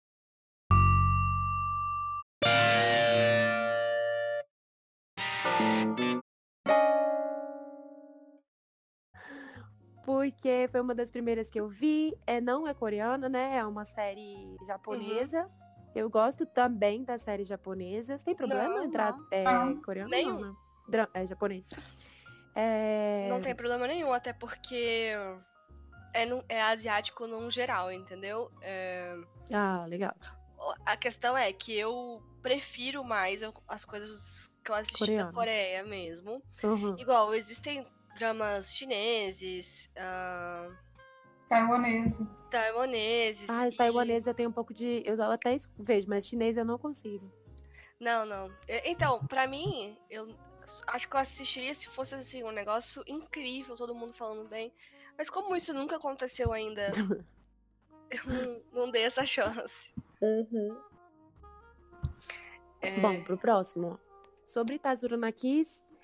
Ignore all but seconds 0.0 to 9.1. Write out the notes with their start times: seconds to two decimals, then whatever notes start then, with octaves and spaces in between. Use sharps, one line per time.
0.71 F#1 D6
2.43 D5 F5
5.18 G3 D#4
5.44 F3 D4 A#4
5.60 A2
5.98 B2 A4 D5
6.66 C#4 D4 D#5 G#5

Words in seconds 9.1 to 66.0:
Porque foi uma das primeiras que eu vi. É, não é coreana, né? É uma série japonesa. Eu gosto também das séries japonesas. Tem problema Não, entrar não. é, coreano? Nenhum. Não, né? Dra- é japonês. É, Não tem problema nenhum, até porque é, no- é asiático num geral, entendeu? É, Ah, legal. a questão é que eu prefiro mais as coisas que eu assisti Coreanas. da Coreia mesmo. Uhum. Igual, existem dramas chineses, ah, Taiwaneses. taiwaneses. Ah, os e- taiwaneses eu tenho um pouco de. Eu até vejo, mas chinês eu não consigo. Não, não. E- Então, pra mim, eu acho que eu assistiria se fosse assim, um negócio incrível, todo mundo falando bem. Mas como isso nunca aconteceu ainda, eu não, não dei essa chance. É, Bom, pro próximo. Sobre Tazuro na Kiss,